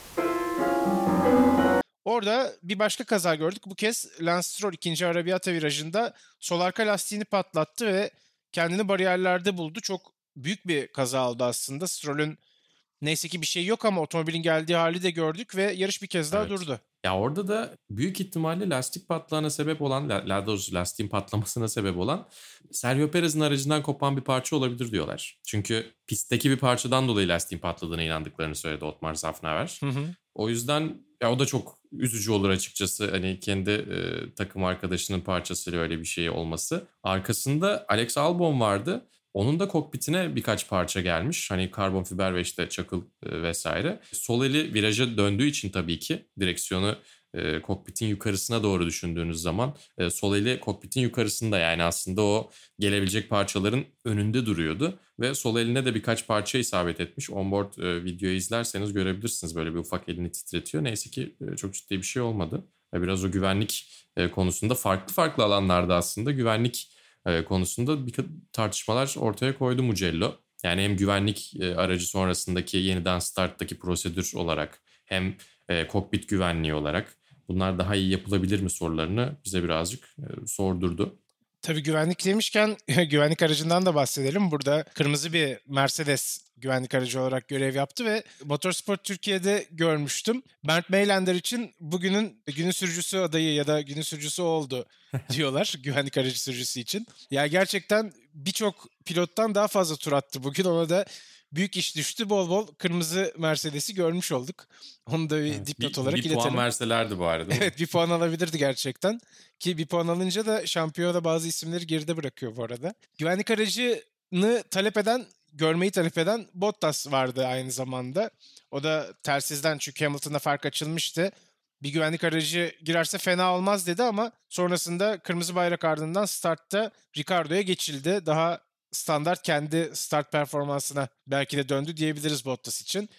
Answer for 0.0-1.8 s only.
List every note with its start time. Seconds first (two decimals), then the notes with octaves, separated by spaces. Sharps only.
0.17 E4 F4 A4 C5
0.57 C#4 G#4 F5
0.84 G3
1.06 F1
1.22 B3 C4 D4 B4 C5 G#5
1.57 E4 F4 A4 C#5 F#5 A#5